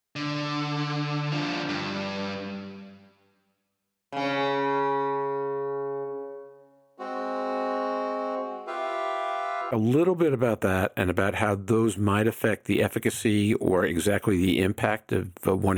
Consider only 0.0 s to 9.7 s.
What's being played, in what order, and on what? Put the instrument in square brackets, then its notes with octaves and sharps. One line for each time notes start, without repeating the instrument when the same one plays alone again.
[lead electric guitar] D3
D3 F3
G2
[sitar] C#3 C#4
[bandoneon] G#3 C4 F#4
F4 G4 B4 E5 F5